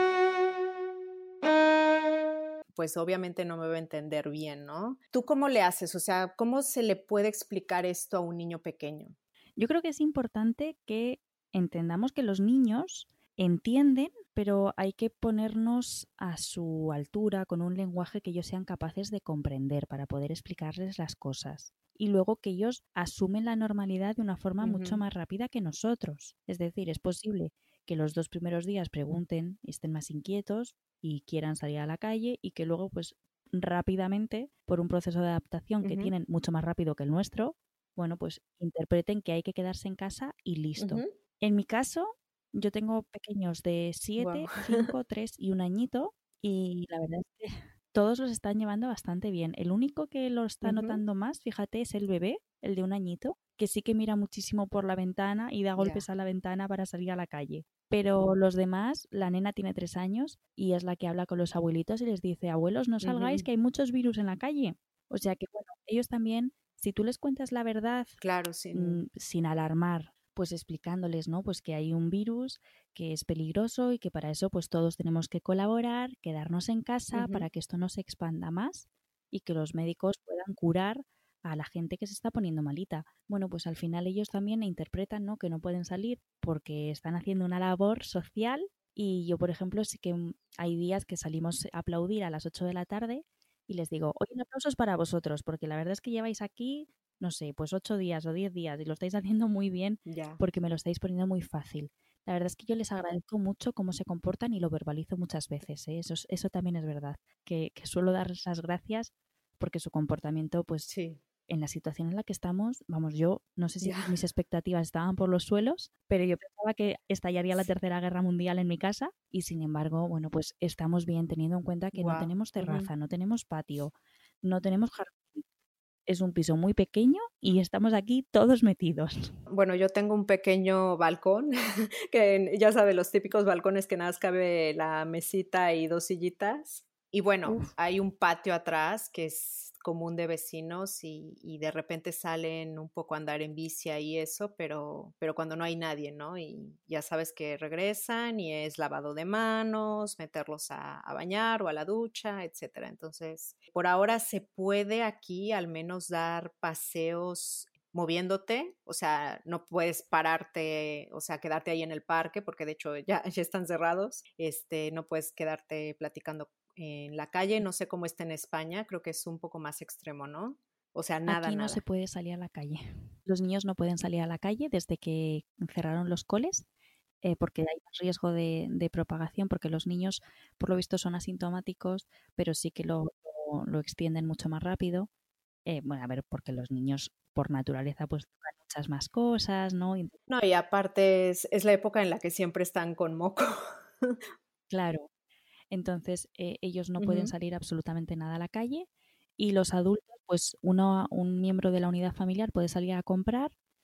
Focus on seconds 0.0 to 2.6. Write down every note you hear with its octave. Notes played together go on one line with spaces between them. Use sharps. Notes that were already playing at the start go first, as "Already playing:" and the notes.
Already playing: F#4
D#4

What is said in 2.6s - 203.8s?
pues obviamente no me va a entender bien, ¿no? ¿Tú cómo le haces? O sea, ¿cómo se le puede explicar esto a un niño pequeño? Yo creo que es importante que entendamos que los niños entienden, pero hay que ponernos a su altura con un lenguaje que ellos sean capaces de comprender para poder explicarles las cosas. Y luego que ellos asumen la normalidad de una forma mucho más rápida que nosotros. Es decir, es posible que los dos primeros días pregunten, estén más inquietos, y quieran salir a la calle y que luego pues rápidamente, por un proceso de adaptación que tienen mucho más rápido que el nuestro, bueno, pues interpreten que hay que quedarse en casa y listo. En mi caso, yo tengo pequeños de 7, 5, 3 y un añito y la verdad es que todos los están llevando bastante bien. El único que lo está notando más, fíjate, es el bebé, el de un añito, que sí que mira muchísimo por la ventana y da golpes a la ventana para salir a la calle. Pero los demás, la nena tiene tres años y es la que habla con los abuelitos y les dice, abuelos, no salgáis, que hay muchos virus en la calle. O sea que, bueno, ellos también, si tú les cuentas la verdad, claro, sin, mm, sin alarmar, pues explicándoles, ¿no? Pues que hay un virus que es peligroso y que para eso pues todos tenemos que colaborar, quedarnos en casa para que esto no se expanda más y que los médicos puedan curar a la gente que se está poniendo malita. Bueno, pues al final ellos también interpretan ¿no? que no pueden salir porque están haciendo una labor social y yo, por ejemplo, sí que mm, hay días que salimos a aplaudir a las 8 de la tarde y les digo, hoy un aplauso es para vosotros, porque la verdad es que lleváis aquí, no sé, pues 8 días o 10 días y lo estáis haciendo muy bien porque me lo estáis poniendo muy fácil. La verdad es que yo les agradezco mucho cómo se comportan y lo verbalizo muchas veces. ¿eh? Eso, eso también es verdad, que, que suelo darles las gracias porque su comportamiento, pues sí en la situación en la que estamos, vamos, yo no sé si mis expectativas estaban por los suelos, pero yo pensaba que estallaría la Tercera Guerra Mundial en mi casa y sin embargo, bueno, pues estamos bien teniendo en cuenta que no tenemos terraza, no tenemos patio, no tenemos jardín. Es un piso muy pequeño y estamos aquí todos metidos. Bueno, yo tengo un pequeño balcón, que ya sabe, los típicos balcones que nada más cabe la mesita y dos sillitas. Y bueno, hay un patio atrás que es común de vecinos y, de repente salen un poco a andar en bici y eso, pero, pero cuando no hay nadie, ¿no? Y ya sabes que regresan y es lavado de manos, meterlos a, a bañar o a la ducha, etcétera. Entonces, por ahora se puede aquí al menos dar paseos moviéndote, o sea, no puedes pararte, o sea, quedarte ahí en el parque, porque de hecho ya, ya están cerrados, este, no puedes quedarte platicando en la calle, no sé cómo está en España, creo que es un poco más extremo, ¿no? O sea, nada. Aquí no se puede salir a la calle. Los niños no pueden salir a la calle desde que cerraron los coles eh, porque hay más riesgo de, propagación, porque los niños, por lo visto, son asintomáticos, pero sí que lo, lo, extienden mucho más rápido. Eh, bueno, a ver, porque los niños por naturaleza pues tocan muchas más cosas, ¿no? No, y aparte es, la época en la que siempre están con moco. claro. Entonces, eh, ellos no pueden salir absolutamente nada a la calle y los adultos, pues uno, un miembro de la unidad familiar puede salir a comprar